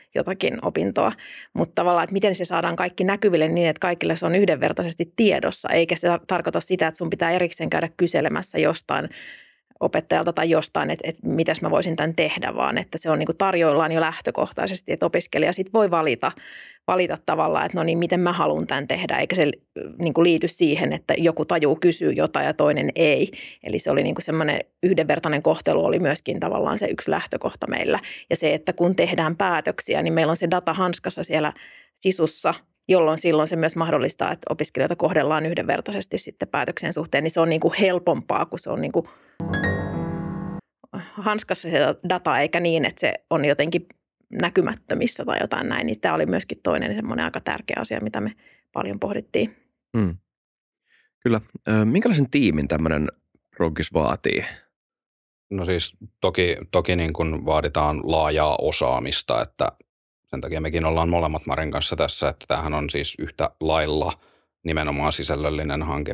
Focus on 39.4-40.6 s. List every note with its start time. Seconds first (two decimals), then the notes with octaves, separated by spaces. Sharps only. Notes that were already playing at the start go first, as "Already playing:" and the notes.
Already playing: G2 E3
39.49 G1 G#6
39.63 G1 A#6
39.79 G2
39.93 E3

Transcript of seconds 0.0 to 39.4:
jotakin opintoa, mutta tavallaan, että miten se saadaan kaikki näkyville niin, että kaikille se on yhdenvertaisesti tiedossa, eikä se tarkoita sitä, että sun pitää erikseen käydä kyselemässä jostain opettajalta tai jostain, että, että mitäs mä voisin tämän tehdä, vaan että se on niin kuin tarjoillaan jo lähtökohtaisesti, että opiskelija sitten voi valita, valita tavallaan, että no niin, miten mä haluan tämän tehdä, eikä se niin kuin liity siihen, että joku tajuu kysyy jotain ja toinen ei. Eli se oli niin semmoinen yhdenvertainen kohtelu oli myöskin tavallaan se yksi lähtökohta meillä. Ja se, että kun tehdään päätöksiä, niin meillä on se data hanskassa siellä sisussa, jolloin silloin se myös mahdollistaa, että opiskelijoita kohdellaan yhdenvertaisesti sitten päätöksen suhteen, niin se on niin kuin helpompaa, kun se on niin kuin